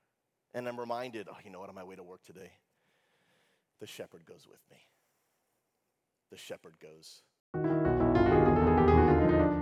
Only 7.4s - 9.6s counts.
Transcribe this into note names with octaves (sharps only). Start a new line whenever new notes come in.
D#3 F#4
E4
D#3
B1 F#4
B1 E4
G1 F4
F#4
D#3 G4 G#4
E2 G#4
A4
E2
G#4
D#2 G4
G#4
D#2 F#4
D3 F4
D#4
F3
D#4
D4